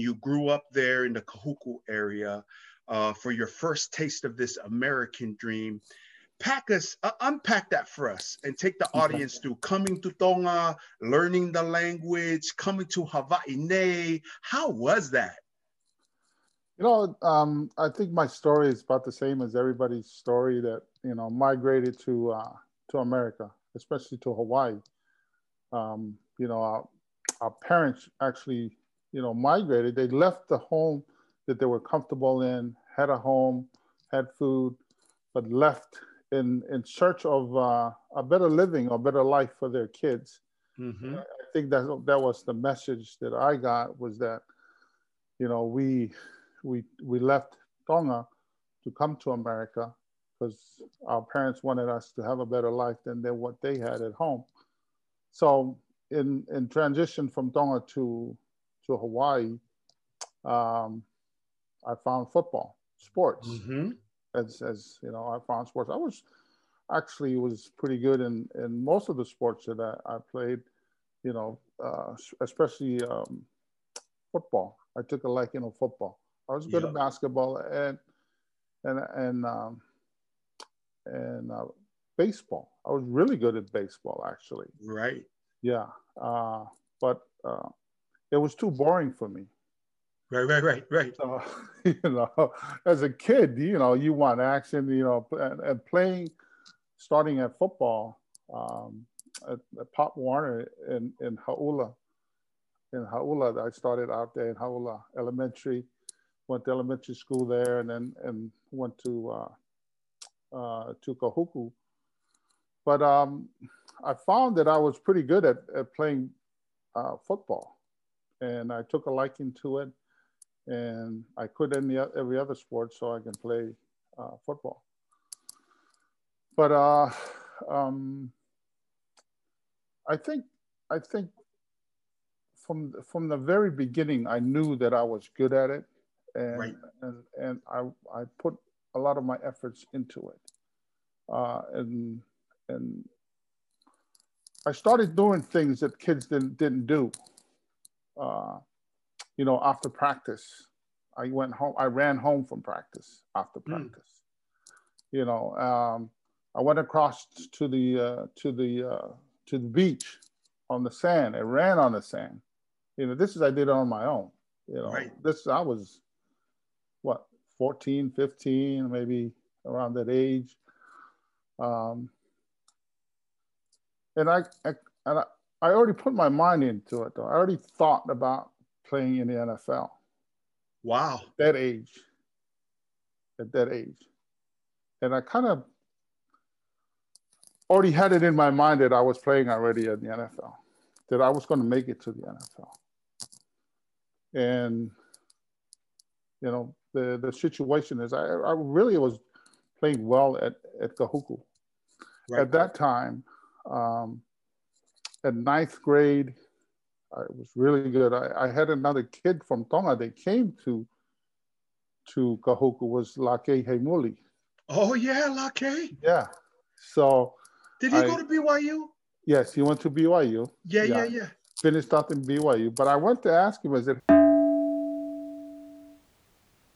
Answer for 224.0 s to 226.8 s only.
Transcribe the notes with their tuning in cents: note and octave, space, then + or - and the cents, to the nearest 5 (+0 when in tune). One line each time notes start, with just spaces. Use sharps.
D4 -20 E5 +0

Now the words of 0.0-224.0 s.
you grew up there in the Kahuku area uh, for your first taste of this American dream. Pack us, uh, unpack that for us, and take the audience through coming to Tonga, learning the language, coming to Hawaii. How was that? You know, um, I think my story is about the same as everybody's story that you know migrated to uh, to America, especially to Hawaii. Um, you know, our, our parents actually you know, migrated. They left the home that they were comfortable in, had a home, had food, but left in in search of uh, a better living or better life for their kids. Mm-hmm. I think that that was the message that I got was that, you know, we we we left Tonga to come to America because our parents wanted us to have a better life than, than what they had at home. So in in transition from Tonga to to Hawaii, um, I found football, sports. Mm-hmm. As, as you know, I found sports. I was actually was pretty good in, in most of the sports that I, I played, you know, uh, especially um, football. I took a liking of football. I was good at basketball and and and um, and uh, baseball. I was really good at baseball, actually. Right. Yeah. Uh, but uh, it was too boring for me. Right, right, right, right. So, you know, as a kid, you know, you want action, you know, and, and playing, starting at football um, at, at, Pop Warner in, in Hauula. In Hauula, I started out there in Hauula Elementary. went to elementary school there, and then and went to uh, uh, to Kahuku. But um, I found that I was pretty good at, at playing uh, football, and I took a liking to it. And I quit any every other sport so I can play uh, football. But uh, um, I think I think from from the very beginning, I knew that I was good at it, and right. and and I I put a lot of my efforts into it, uh, and and I started doing things that kids didn't didn't do. Uh, you know, after practice, I went home. I ran home from practice after hmm. practice. Mm. You know, um, I went across to the uh, to the uh, to the beach on the sand. I ran on the sand. You know, this is I did it on my own. You know, right. this I was what 14, 15, maybe around that age. Um, and I, I and I, I already put my mind into it though. I already thought about playing in the NFL. Wow. At that age. At that age. And I kind of already had it in my mind that I was playing already in the NFL, that I was going to make it to the NFL. And, you know, the, the situation is I, I really was playing well at, at Kahuku. Right. At that time, um, at ninth grade, I was really good. I, I, had another kid from Tonga that came to to Kahuku was Lakei Heimuli. Oh yeah, Lakei. Yeah. So did he I, go to BYU? Yes, he went to BYU. Yeah, yeah, yeah, yeah. Finished up in BYU. But I went to ask him, I said,